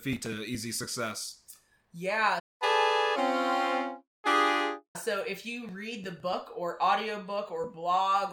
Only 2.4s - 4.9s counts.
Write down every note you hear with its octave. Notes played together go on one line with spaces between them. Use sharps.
G#4 A4 B4 D5 G#5 A5
C4 C#4 F4
D4 F4 G4 G#4